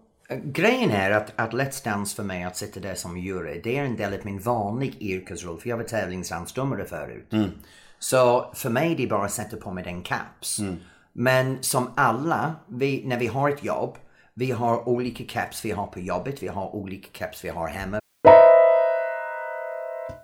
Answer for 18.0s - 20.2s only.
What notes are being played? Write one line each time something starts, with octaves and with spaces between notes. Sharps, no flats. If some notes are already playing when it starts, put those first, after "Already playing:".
B4 C5 D#5 E5 A#5